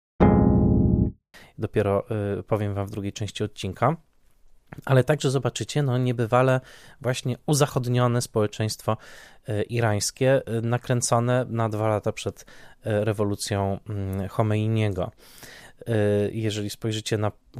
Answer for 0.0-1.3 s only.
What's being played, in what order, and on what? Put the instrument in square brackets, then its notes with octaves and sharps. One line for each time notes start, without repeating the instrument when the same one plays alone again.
[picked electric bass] D1 B1 F2 G#3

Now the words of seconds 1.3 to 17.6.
dopiero e, powiem Wam w drugiej części odcinka. Ale także zobaczycie no, niebywale właśnie uzachodnione społeczeństwo e, irańskie, nakręcone na dwa lata przed rewolucją mm, Khomeiniego. Y, jeżeli spojrzycie na